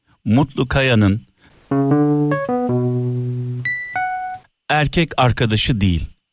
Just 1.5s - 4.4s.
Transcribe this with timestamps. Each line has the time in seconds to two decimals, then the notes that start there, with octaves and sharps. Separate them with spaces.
1.71 C#3
1.91 D3
2.31 C#5
2.49 B3
2.69 B2
3.65 B6
3.96 F#5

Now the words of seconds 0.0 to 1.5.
Mutlu Kaya'nın